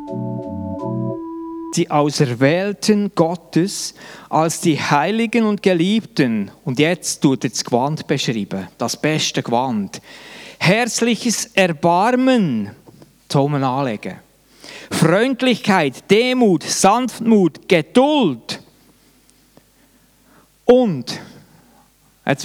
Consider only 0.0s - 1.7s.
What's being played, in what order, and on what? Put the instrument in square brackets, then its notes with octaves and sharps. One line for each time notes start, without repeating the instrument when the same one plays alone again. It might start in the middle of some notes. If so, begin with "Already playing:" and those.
Already playing: [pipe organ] D4
B2 F#3 A3
F#2 F#3 A3
B2 F#3 A3 E4